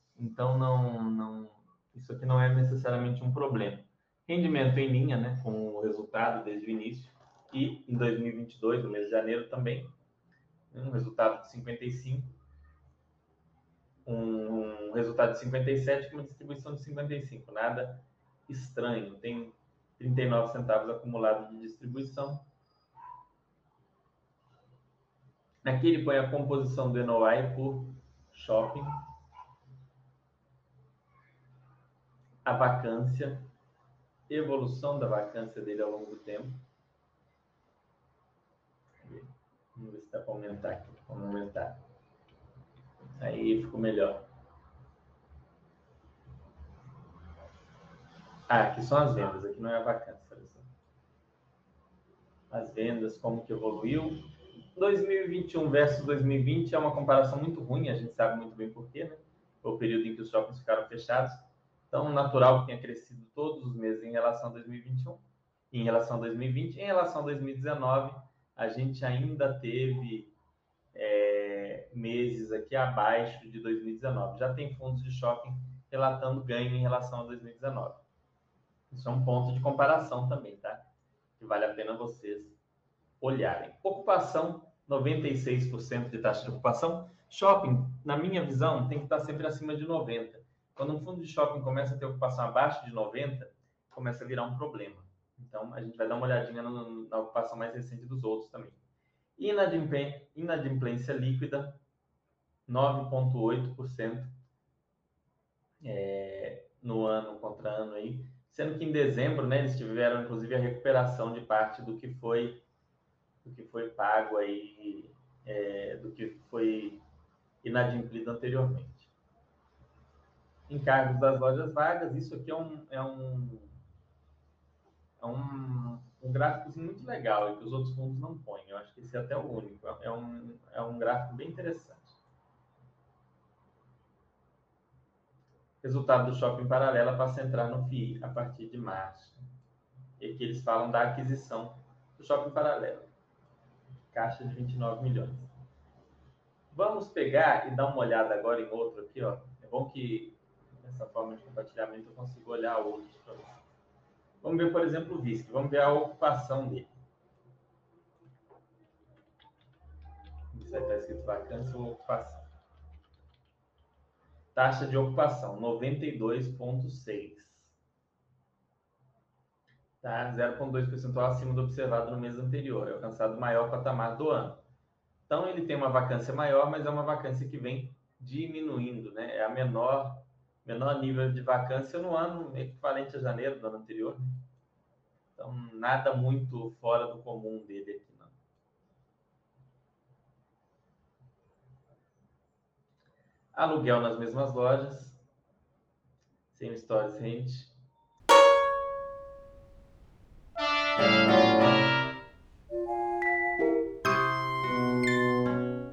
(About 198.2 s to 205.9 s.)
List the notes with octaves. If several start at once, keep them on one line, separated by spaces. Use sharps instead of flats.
A#4 C#5
D4 E5
A2 C#3 G3 A#3 F5
A#2 F#3 B3 C#4 F4
C3 E4 A#4 D5 D#5
F4 D5
F4 F5 G#5
B6
E4 G4 A#4 E5
C3 E4 C6 C#6 D#6 G6
B2 F#4
A6 C7
C#4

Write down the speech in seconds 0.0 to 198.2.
então não, não, isso aqui não é necessariamente um problema. Rendimento em linha, né, com o resultado desde o início e em 2022, no mês de janeiro também, um resultado de 55, um resultado de 57 com uma distribuição de 55, nada estranho. Tem 39 centavos acumulado de distribuição. Aqui ele põe a composição do NOI por shopping, a vacância, evolução da vacância dele ao longo do tempo. Vamos ver se dá para aumentar aqui. Vamos aumentar. Aí ficou melhor. Ah, aqui são as vendas, aqui não é a vacância. As vendas, como que evoluiu. 2021 versus 2020 é uma comparação muito ruim, a gente sabe muito bem por quê, né? Foi o período em que os shoppings ficaram fechados. Então, natural que tenha crescido todos os meses em relação a 2021, em relação a 2020. Em relação a 2019, a gente ainda teve é, meses aqui abaixo de 2019. Já tem fundos de shopping relatando ganho em relação a 2019. Isso é um ponto de comparação também, tá? Que vale a pena vocês olharem. Ocupação, 96% de taxa de ocupação. Shopping, na minha visão, tem que estar sempre acima de 90%. Quando um fundo de shopping começa a ter ocupação abaixo de 90%, começa a virar um problema. Então, a gente vai dar uma olhadinha na ocupação mais recente dos outros também. Inadimplência, inadimplência líquida, 9,8% é, no ano contra ano aí sendo que em dezembro, né, eles tiveram inclusive a recuperação de parte do que foi do que foi pago aí, é, do que foi inadimplido anteriormente. Encargos das lojas vagas, isso aqui é um, é um, é um, um gráfico muito legal e que os outros fundos não põem. Eu acho que esse é até o único. É um, é um gráfico bem interessante. resultado do shopping paralelo passa a entrar no FII a partir de março. E aqui eles falam da aquisição do shopping paralelo. Caixa de 29 milhões. Vamos pegar e dar uma olhada agora em outro aqui, ó. É bom que nessa forma de compartilhamento eu consigo olhar outros para você. Vamos ver, por exemplo, o VISC. Vamos ver a ocupação dele. Isso aí está escrito vacância ou ocupação. Taxa de ocupação, 92,6. Tá? 0,2 percentual acima do observado no mês anterior. É alcançado o maior patamar do ano. Então, ele tem uma vacância maior, mas é uma vacância que vem diminuindo, né? É a menor, menor nível de vacância no ano equivalente a janeiro do ano anterior. Então, nada muito fora do comum dele aqui, não. Aluguel nas mesmas lojas, sem histórias rente,